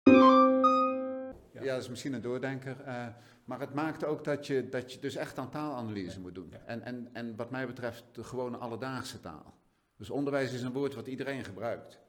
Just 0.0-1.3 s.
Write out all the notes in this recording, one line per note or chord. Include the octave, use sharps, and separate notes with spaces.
C4 D#6
D6
C6
D6
D#6